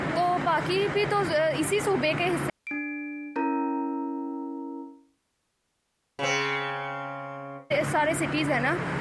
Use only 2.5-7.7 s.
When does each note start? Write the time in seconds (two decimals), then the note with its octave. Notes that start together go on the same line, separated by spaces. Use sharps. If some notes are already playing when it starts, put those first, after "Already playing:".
2.67 D4 D7
3.36 C#4 E4 A#4 A#5
6.19 C#3 C4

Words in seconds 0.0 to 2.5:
تو باقی بھی تو اسی صوبے کے